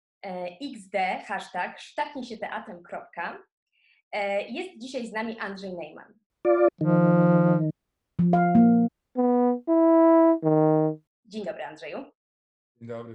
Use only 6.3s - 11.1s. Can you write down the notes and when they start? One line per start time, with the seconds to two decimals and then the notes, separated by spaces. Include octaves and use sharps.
6.45 F4 D5
6.81 D#3 F3
8.19 F3
8.33 F5
8.55 A#3
9.16 B3
9.68 E4
10.43 D#3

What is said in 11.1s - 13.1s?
Dzień dobry Andrzeju. Dzień dobry,